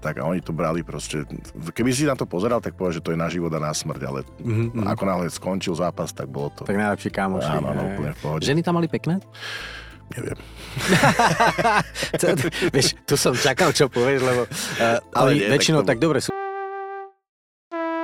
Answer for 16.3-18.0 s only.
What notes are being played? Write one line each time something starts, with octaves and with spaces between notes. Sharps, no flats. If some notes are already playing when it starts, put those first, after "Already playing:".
Already playing: G4
E4